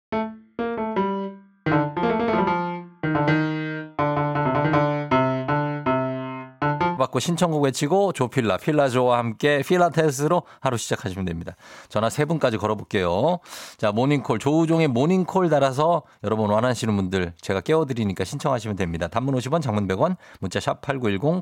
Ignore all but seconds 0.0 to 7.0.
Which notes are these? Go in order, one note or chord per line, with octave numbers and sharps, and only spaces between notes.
A3
A#3
A3
G3
D#3
D3
F3
A#3
A3
A#3
A3
F3
G3
F3
D#3
D3
D#3
D3
D3
D3
C3
D3
D#3
D3
C3
D3
C3
D3
F3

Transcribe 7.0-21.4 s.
받고 신청곡 외치고 조필라 필라조와 함께 필라테스로 하루 시작하시면 됩니다 전화 세 분까지 걸어볼게요 자 모닝콜 조우종의 모닝콜 달아서 여러분 원하시는 분들 제가 깨워드리니까 신청하시면 됩니다 단문 50원 장문 100원 문자 샵8910